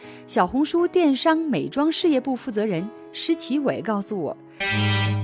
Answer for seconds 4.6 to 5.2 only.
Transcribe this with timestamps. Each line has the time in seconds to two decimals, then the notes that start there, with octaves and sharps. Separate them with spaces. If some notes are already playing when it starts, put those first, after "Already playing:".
Already playing: G3
4.70 G#2